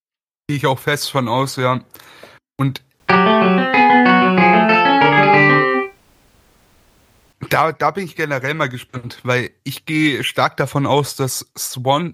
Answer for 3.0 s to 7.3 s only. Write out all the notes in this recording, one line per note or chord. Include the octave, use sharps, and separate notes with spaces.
F#3 G4
A3
F#3
C4
B3 G#4
B3
F#3 F#4
F#3
F3 G#4
A3
F3 A4
C#4
D3 A#4
G#4
G3
G#4
D3 G4
C4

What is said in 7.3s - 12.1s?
da, da bin ich generell mal gespannt, weil ich gehe stark davon aus, dass Swan